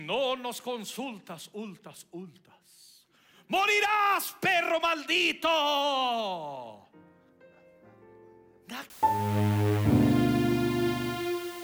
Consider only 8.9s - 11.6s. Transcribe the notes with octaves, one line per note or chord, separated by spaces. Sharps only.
G#2 A5
D2 B2 F4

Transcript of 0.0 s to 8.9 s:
no nos consultas, ultas, ultas, morirás, perro maldito. Nada